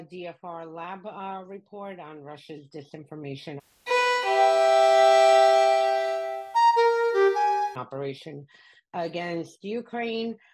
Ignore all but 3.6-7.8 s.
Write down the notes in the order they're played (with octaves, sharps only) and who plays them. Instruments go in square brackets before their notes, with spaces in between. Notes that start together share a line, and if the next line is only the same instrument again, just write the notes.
[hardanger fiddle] B4
G4 E5
[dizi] A#5
A#4
G4
G#5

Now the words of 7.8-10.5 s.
operation against Ukraine.